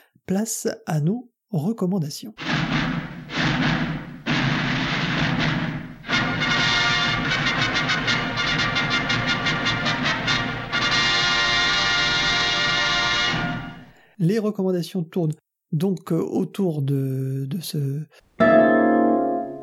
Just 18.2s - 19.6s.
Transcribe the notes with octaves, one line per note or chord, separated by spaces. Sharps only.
C#3 A#3 C4 D#4 F4 E5 G#5 A6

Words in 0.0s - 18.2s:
place à nos recommandations. Les recommandations tournent donc autour de, ce